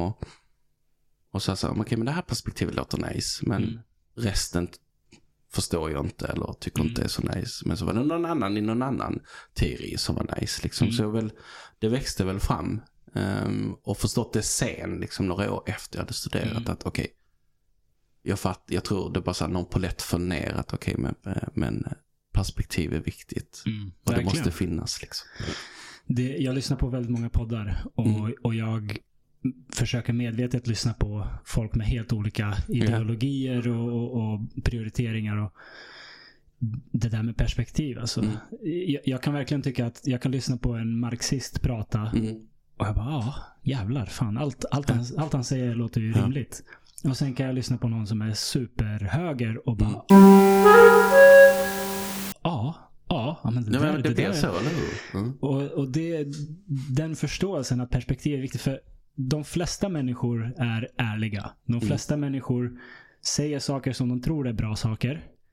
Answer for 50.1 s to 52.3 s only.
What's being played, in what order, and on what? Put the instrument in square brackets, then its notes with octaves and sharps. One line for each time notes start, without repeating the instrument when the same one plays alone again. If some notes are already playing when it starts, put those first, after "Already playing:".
Already playing: [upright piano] G3
[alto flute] G#4
A#4
C#5